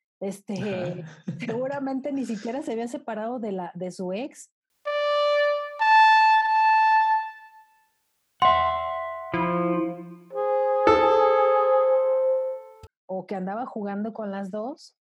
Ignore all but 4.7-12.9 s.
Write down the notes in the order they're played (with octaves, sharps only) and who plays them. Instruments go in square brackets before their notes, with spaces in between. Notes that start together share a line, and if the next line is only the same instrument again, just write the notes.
[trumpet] D5
A5
A5
[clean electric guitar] E5 F#5 [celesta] C6
[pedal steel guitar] F3 [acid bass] E4
[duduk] G#4 [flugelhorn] C5
[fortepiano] A4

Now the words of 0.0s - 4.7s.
este, seguramente ni siquiera se había separado de, la, de su ex